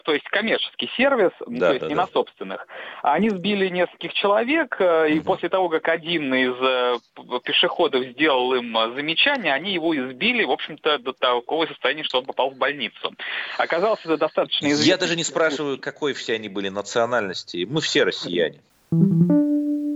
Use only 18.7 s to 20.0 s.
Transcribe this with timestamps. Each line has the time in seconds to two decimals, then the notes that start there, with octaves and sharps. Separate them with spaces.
18.92 E3
19.01 G3
19.11 E3
19.21 F3
19.30 D4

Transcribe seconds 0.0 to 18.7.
То есть коммерческий сервис, да, то есть да, не да. на собственных. Они сбили нескольких человек, угу. и после того, как один из э, пешеходов сделал им э, замечание, они его избили, в общем-то, до такого состояния, что он попал в больницу. Оказалось, это достаточно известно. Я даже не спрашиваю, какой все они были национальности. Мы все россияне.